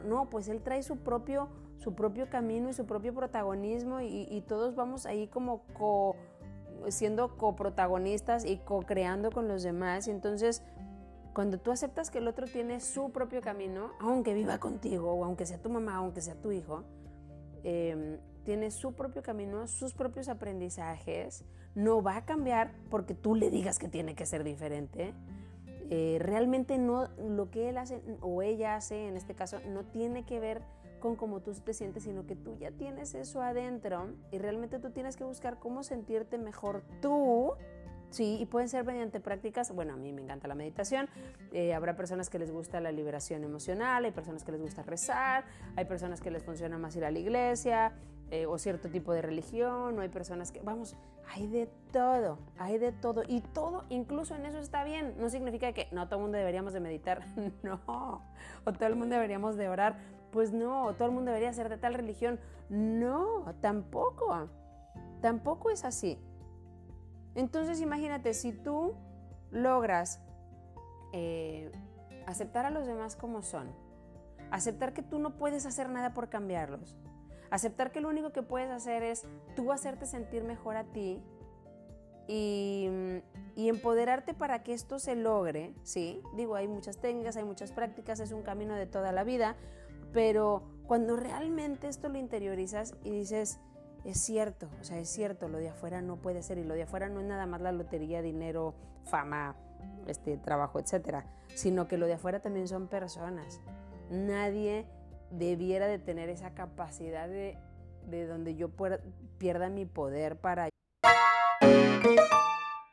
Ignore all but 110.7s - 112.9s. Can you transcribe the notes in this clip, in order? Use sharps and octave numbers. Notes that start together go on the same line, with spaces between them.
F5 A#5 C#6 E6 G#6 B6
B2 G#3 C#4
A#3 D7
D#5
A5 D6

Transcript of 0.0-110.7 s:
No, pues él trae su propio, su propio camino y su propio protagonismo y, y todos vamos ahí como co siendo coprotagonistas y co-creando con los demás. Y entonces, cuando tú aceptas que el otro tiene su propio camino, aunque viva contigo, o aunque sea tu mamá, aunque sea tu hijo, em, tiene su propio camino, sus propios aprendizajes, no va a cambiar porque tú le digas que tiene que ser diferente. Eh, realmente no, lo que él hace o ella hace, en este caso, no tiene que ver con cómo tú te sientes, sino que tú ya tienes eso adentro y realmente tú tienes que buscar cómo sentirte mejor tú. Sí, y pueden ser mediante prácticas, bueno, a mí me encanta la meditación, eh, habrá personas que les gusta la liberación emocional, hay personas que les gusta rezar, hay personas que les funciona más ir a la iglesia eh, o cierto tipo de religión, o hay personas que, vamos, hay de todo, hay de todo, y todo, incluso en eso está bien, no significa que no, todo el mundo deberíamos de meditar, no, o todo el mundo deberíamos de orar, pues no, todo el mundo debería ser de tal religión. No, tampoco. Tampoco es así. Entonces imagínate, si tú logras eh, aceptar a los demás como son, aceptar que tú no puedes hacer nada por cambiarlos, Aceptar que lo único que puedes hacer es tú hacerte sentir mejor a ti y, y, empoderarte para que esto se logre, ¿sí? Digo, hay muchas técnicas, hay muchas prácticas, es un camino de toda la vida, pero cuando realmente esto lo interiorizas y dices, es cierto, o sea, es cierto, lo de afuera no puede ser y lo de afuera no es nada más la lotería, dinero, fama, este trabajo, etcétera, sino que lo de afuera también son personas. Nadie debiera de tener esa capacidad de, de donde yo pierda mi poder para